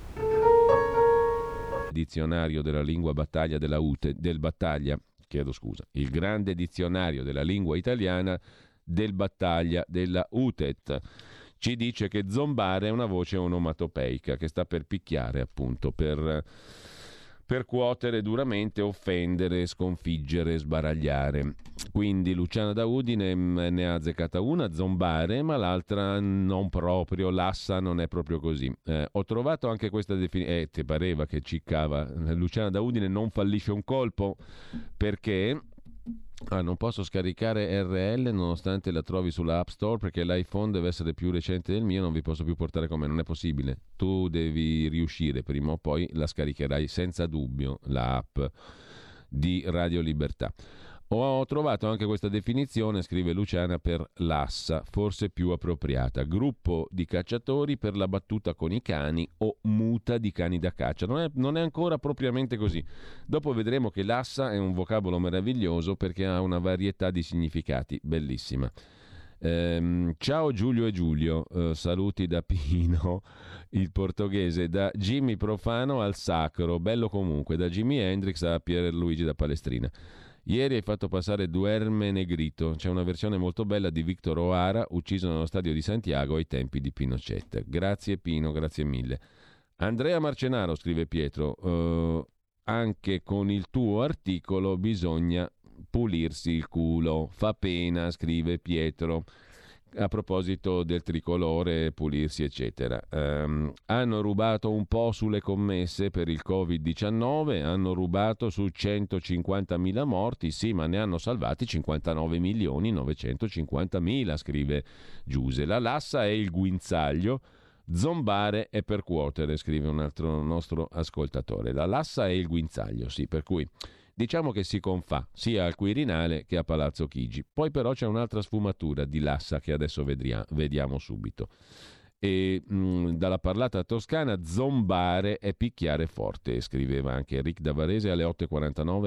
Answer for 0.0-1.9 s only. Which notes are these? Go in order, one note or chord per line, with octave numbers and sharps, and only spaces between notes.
A4
A4
A#4
C#5
A#4
C#5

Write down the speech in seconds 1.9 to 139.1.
dizionario della lingua battaglia della UTE, del battaglia, chiedo scusa, il grande dizionario della lingua italiana del battaglia della UTET. Ci dice che zombare è una voce onomatopeica che sta per picchiare, appunto, per percuotere duramente, offendere, sconfiggere, sbaragliare. Quindi Luciana da Udine ne ha azzeccata una, zombare, ma l'altra non proprio, l'assa non è proprio così. Eh, ho trovato anche questa definizione, eh, ti pareva che ciccava, Luciana da Udine non fallisce un colpo perché Ah, non posso scaricare RL nonostante la trovi sulla App Store perché l'iPhone deve essere più recente del mio, non vi posso più portare con me, non è possibile. Tu devi riuscire, prima o poi la scaricherai senza dubbio, la app di Radio Libertà. Ho trovato anche questa definizione, scrive Luciana, per l'assa, forse più appropriata. Gruppo di cacciatori per la battuta con i cani o muta di cani da caccia. Non è, non è ancora propriamente così. Dopo vedremo che l'assa è un vocabolo meraviglioso perché ha una varietà di significati bellissima. Ehm, ciao Giulio e Giulio, eh, saluti da Pino, il portoghese, da Jimmy Profano al Sacro, bello comunque, da Jimi Hendrix a Pierluigi da Palestrina. Ieri hai fatto passare Duerme Negrito, c'è una versione molto bella di Victor O'Hara, ucciso nello stadio di Santiago ai tempi di Pinochet. Grazie Pino, grazie mille. Andrea Marcenaro, scrive Pietro, eh, anche con il tuo articolo bisogna pulirsi il culo. Fa pena, scrive Pietro a proposito del tricolore, pulirsi, eccetera. Um, hanno rubato un po' sulle commesse per il Covid-19, hanno rubato su 150.000 morti, sì, ma ne hanno salvati 59 milioni 950 mila, scrive Giuse. La Lassa è il guinzaglio. Zombare è percuotere, scrive un altro nostro ascoltatore. La Lassa è il guinzaglio, sì, per cui Diciamo che si confà sia al Quirinale che a Palazzo Chigi. Poi però c'è un'altra sfumatura di Lassa che adesso vedria, vediamo subito. E mh, mm, dalla parlata toscana zombare è picchiare forte, scriveva anche Rick Davarese alle 8.49,